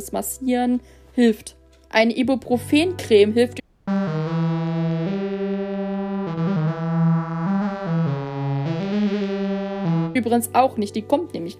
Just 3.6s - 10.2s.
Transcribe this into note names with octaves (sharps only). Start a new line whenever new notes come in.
G3
D#3
E3
G3
E3
E3
G3
D#3
E3
G3
G#3
G3
E3
C#3
E3
G3
G#3
G3
G#3
G3
E3